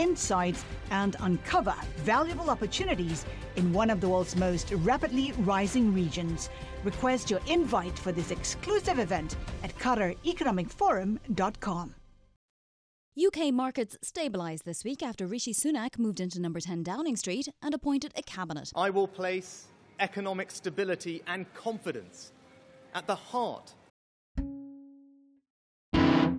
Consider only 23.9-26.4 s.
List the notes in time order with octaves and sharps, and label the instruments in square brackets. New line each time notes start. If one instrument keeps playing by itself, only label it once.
[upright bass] C#4
[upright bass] F2 [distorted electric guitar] D3 E3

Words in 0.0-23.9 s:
insights, and uncover valuable opportunities in one of the world's most rapidly rising regions. Request your invite for this exclusive event at QatarEconomicForum.com. UK markets stabilised this week after Rishi Sunak moved into number 10 Downing Street and appointed a cabinet. I will place economic stability and confidence at the heart